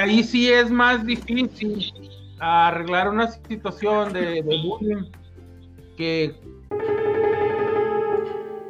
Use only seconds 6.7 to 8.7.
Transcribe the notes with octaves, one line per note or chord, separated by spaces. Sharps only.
G#4
A4
G#4
A4
G#4
A4
G#4
A4
G#4
A4
G#4
A4
G#4
G4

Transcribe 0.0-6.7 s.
ahí sí es más difícil arreglar una situación de, de bullying que,